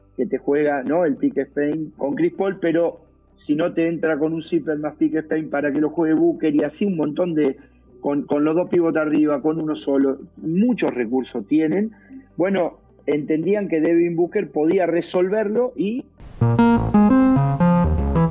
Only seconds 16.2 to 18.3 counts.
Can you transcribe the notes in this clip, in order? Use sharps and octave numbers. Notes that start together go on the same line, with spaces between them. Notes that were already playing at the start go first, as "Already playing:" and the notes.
A#2
A#3
A1
G#3
C4
C#3
F3
D#2
C#2
E3